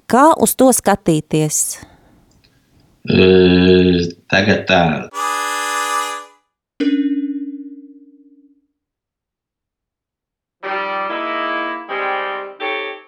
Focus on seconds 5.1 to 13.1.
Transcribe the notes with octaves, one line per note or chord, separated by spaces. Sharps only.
D4 G#4 B4
C#4 D4 A#4
D#3 F3 G3
G#3 A#3 D#4 E4
D#3 G3 G#3 C4
C4 D#4 G4 A4 C#5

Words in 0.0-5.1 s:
Kā uz to skatīties? Tagad tā,